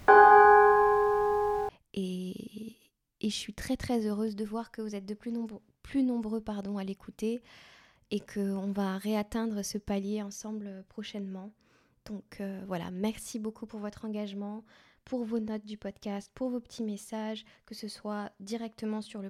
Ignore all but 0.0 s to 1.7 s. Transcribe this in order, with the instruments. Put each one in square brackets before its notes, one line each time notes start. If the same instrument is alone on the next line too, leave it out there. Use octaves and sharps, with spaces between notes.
[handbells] G#4 G5 G#5 C6 F#6 G#6